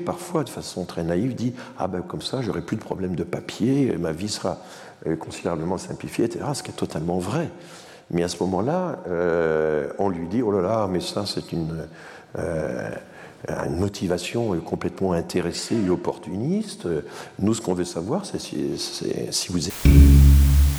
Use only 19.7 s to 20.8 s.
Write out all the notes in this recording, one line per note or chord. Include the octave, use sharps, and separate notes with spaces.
C#2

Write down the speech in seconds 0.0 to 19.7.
parfois, de façon très naïve, dit Ah ben comme ça, j'aurai plus de problème de papier, ma vie sera euh, considérablement simplifiée, etc. Ce qui est totalement vrai. Mais à ce moment-là, euh, on lui dit Oh là là, mais ça, c'est une, motivation complètement intéressée et opportuniste. Nous, ce qu'on veut savoir, c'est si vous